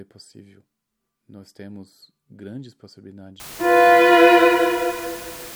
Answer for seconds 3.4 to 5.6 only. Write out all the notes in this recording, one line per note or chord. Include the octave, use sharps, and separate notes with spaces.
F4 B4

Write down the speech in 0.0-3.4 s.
é possível. Nós temos grandes possibilidades